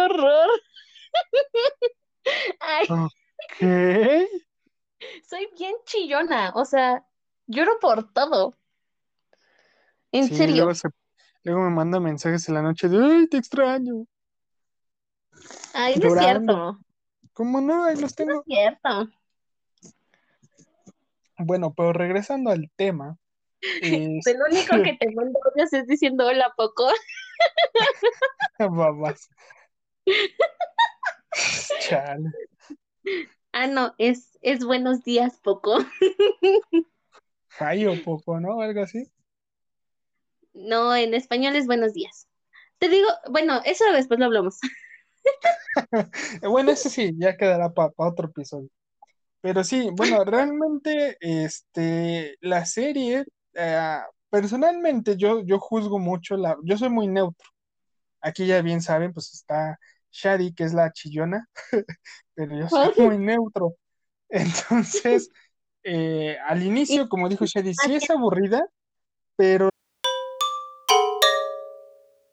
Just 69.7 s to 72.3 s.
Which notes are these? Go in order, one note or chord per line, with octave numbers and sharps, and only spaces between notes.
C5 B5
D6
G#4 A4 F#5 G5 B5 C6
C#5 D#5 D6 A#6